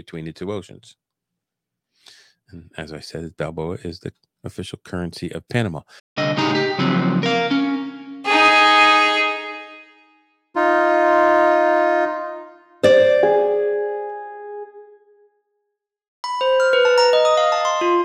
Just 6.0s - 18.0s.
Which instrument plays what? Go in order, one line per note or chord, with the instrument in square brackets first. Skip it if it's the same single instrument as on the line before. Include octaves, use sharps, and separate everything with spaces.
[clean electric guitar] C2 D3 D#5
A2 C#3 D#4 G4 G#4 A#5
G4
C#3 F3 F#3 C4
A#4 F5
C#4
[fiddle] D#4 G#4
[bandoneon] D#4 F4
[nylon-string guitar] C5 D5
[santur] G#4
[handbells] B5
C5
F6
B4
A5
A#5
D#5
D#6
F5
A5
C6
F4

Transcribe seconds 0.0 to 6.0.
between the two oceans. And as I said, Balboa is the official currency of Panama.